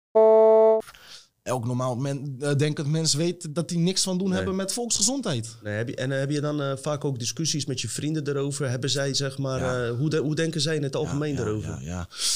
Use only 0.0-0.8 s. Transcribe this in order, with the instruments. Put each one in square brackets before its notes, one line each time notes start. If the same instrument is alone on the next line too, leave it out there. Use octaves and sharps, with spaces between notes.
[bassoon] A3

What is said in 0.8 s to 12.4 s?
elk normaal men, eh, denkend mens weet dat die niks van doen Nee. hebben met volksgezondheid. Nee, heb je, en heb je dan eh, vaak ook discussies met je vrienden erover? Hebben zij, zeg maar, Ja. eh, hoe, de- hoe denken zij in het algemeen ja, erover? Ja, ja.